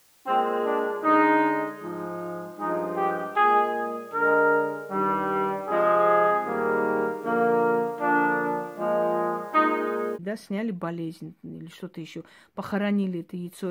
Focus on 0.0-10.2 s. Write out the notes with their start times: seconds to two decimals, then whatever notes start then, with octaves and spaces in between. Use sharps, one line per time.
0.26 A#2 G#3 C4
0.65 D4
1.03 D3 G#3 D#4
1.81 G#2 F3 G#3
2.58 G2 F3 G#3 D#4
2.96 G4
3.35 A#2 G#3 G#4
4.12 D3 G#3 A#4
4.90 G2 D#3 G3
5.67 C3 F3 G#3 G#4
6.44 G#2 D#3 G3 A#3
7.22 D3 F3 A#3
7.99 D3 F3 A#3 D4
8.76 A#2 F3 G#3
9.53 A#2 G#3 D#4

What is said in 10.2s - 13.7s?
да, сняли болезнь или что-то еще, похоронили это яйцо,